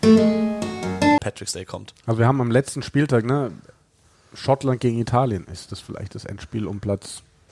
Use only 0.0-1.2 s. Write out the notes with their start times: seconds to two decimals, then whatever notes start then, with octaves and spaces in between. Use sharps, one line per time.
0.03 A3
0.17 G#3
0.62 F#4
0.83 F#2
1.02 D4